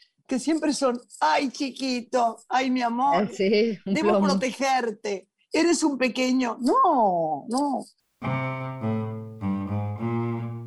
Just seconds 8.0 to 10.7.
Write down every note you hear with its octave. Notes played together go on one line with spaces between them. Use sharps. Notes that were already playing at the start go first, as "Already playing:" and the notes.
C3
A2
G2
G#2
A#2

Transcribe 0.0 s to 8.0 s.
que siempre son, ay chiquito, ay mi amor, sí, debo protegerte eres un pequeño. No, no.